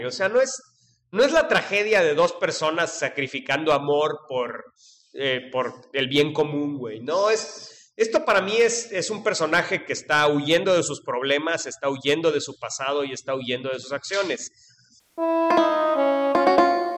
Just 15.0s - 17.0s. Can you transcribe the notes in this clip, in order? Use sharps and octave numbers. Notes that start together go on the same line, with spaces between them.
E4
F4
D#4 E4
C#4
C#4 F4
F#4
F4